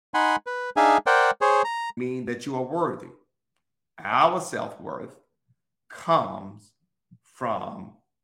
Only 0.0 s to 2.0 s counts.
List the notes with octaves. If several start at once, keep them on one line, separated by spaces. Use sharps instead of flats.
D#4 F#5 G#5 B5 C6
B4
D4 D#4 G#4 E5 F5 G#5
A#4 C5 D5 F#5 G5
G#4 C5 C#5
A#5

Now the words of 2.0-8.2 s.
mean that you are worthy. Our self worth comes from